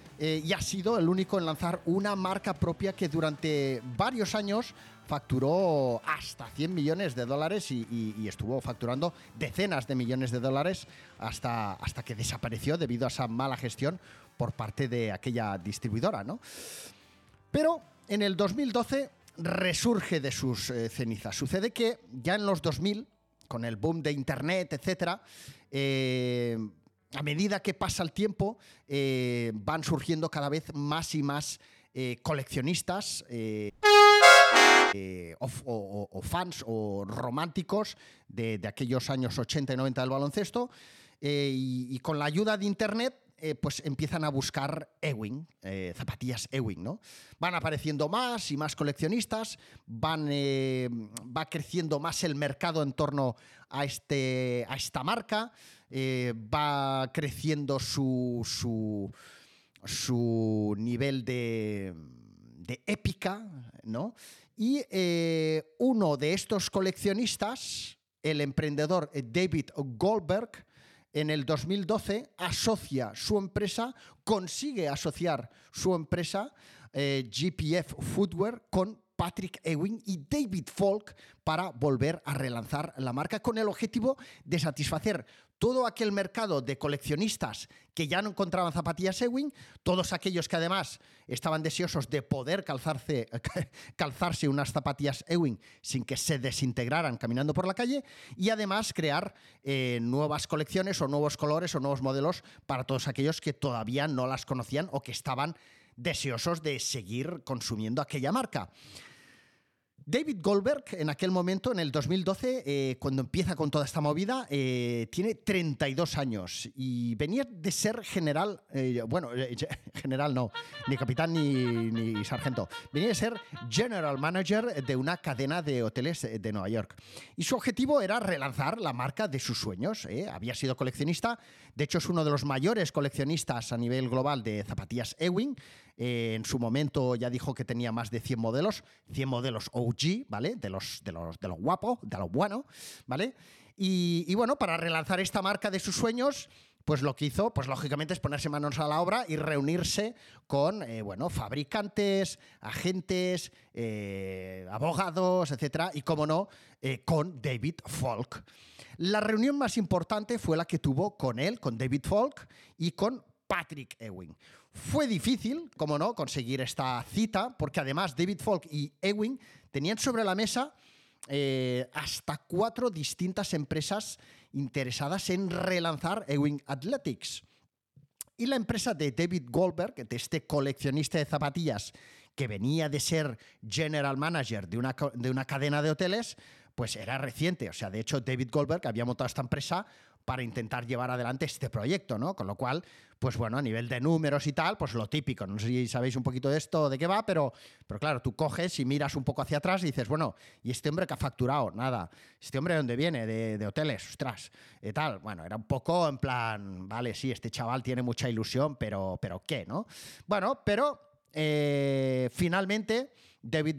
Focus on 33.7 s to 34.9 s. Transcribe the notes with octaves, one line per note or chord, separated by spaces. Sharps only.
G#4
C5 C#5 E5 F5
A#3 C4 D4 E4 F#4 G#4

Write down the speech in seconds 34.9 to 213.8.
o, fans o románticos de, aquellos años 80 y 90 del baloncesto. y, con la ayuda de Internet eh, pues empiezan a buscar Ewing, eh, zapatillas Ewing, ¿no? Van apareciendo más y más coleccionistas, van, eh, va creciendo más el mercado en torno a, este, a esta marca, va creciendo su, su, su nivel de, de épica, ¿no? Y uno de estos coleccionistas, el emprendedor David Goldberg, en el 2012 asocia su empresa, consigue asociar su empresa eh, GPF Footwear con Patrick Ewing y David Falk para volver a relanzar la marca con el objetivo de satisfacer todo aquel mercado de coleccionistas que ya no encontraban zapatillas Ewing, todos aquellos que además estaban deseosos de poder calzarse, calzarse unas zapatillas Ewing sin que se desintegraran caminando por la calle y además crear eh, nuevas colecciones o nuevos colores o nuevos modelos para todos aquellos que todavía no las conocían o que estaban deseosos de seguir consumiendo aquella marca. David Goldberg, en aquel momento, en el 2012, eh, cuando empieza con toda esta movida, eh, tiene 32 años y venía de ser general, eh, bueno, general no, ni capitán ni, ni, sargento, venía de ser general manager de una cadena de hoteles de Nueva York. Y su objetivo era relanzar la marca de sus sueños. Había sido coleccionista, de hecho es uno de los mayores coleccionistas a nivel global de zapatillas Ewing. En su momento ya dijo que tenía más de 100 modelos, 100 modelos OG, ¿vale? De los, de los, de los guapos, de ¿vale? Y, bueno, para relanzar esta marca de sus sueños, pues lo que hizo, pues lógicamente es ponerse manos a la obra y reunirse con, eh, bueno, fabricantes, agentes, eh, abogados, etcétera, y como no, eh, con David Falk. La reunión más importante fue la que tuvo con él, con David Falk y con Patrick Ewing. Fue difícil, como no, conseguir esta cita, porque además David Falk y Ewing tenían sobre la mesa eh, hasta cuatro distintas empresas interesadas en relanzar Ewing Athletics. Y la empresa de David Goldberg, de este coleccionista de zapatillas que venía de ser general manager de una, de una cadena de hoteles, pues era reciente. O sea, de hecho, David Goldberg había montado esta empresa para intentar llevar adelante este proyecto, ¿no? Con lo cual, pues bueno, a nivel de números y tal, pues lo típico. No sé si sabéis un poquito de esto, de qué va, pero, pero claro, tú coges y miras un poco hacia atrás y dices, bueno, ¿y este hombre que ha facturado? Nada. ¿Este hombre de dónde viene? De, hoteles, ostras, y tal. Bueno, era un poco en plan, vale, sí, este chaval tiene mucha ilusión, pero, pero ¿qué, no? Bueno, pero eh, finalmente David